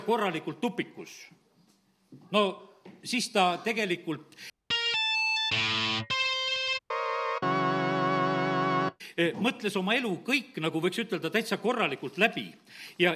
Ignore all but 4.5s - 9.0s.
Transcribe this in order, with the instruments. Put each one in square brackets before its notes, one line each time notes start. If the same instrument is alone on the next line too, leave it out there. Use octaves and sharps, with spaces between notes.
[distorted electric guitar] A#4
A5
A2
C5
[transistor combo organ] A#4 C5 C#5 D#5
C#3 E3 F#3 F#4 C#5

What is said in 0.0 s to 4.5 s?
korralikult tupikus, no siis ta tegelikult